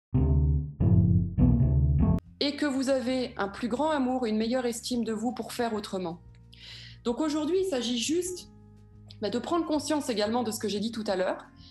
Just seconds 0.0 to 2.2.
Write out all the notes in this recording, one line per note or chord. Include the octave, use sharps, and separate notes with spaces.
D2 C3
F#1 F2 A2
B1 E2 B2 A#3
D2 C3
F#1 F2 G#2 A3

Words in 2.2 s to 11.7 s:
et que vous avez un plus grand amour, une meilleure estime de vous pour faire autrement. Donc aujourd'hui, il s'agit juste bah, de prendre conscience également de ce que j'ai dit tout à l'heure.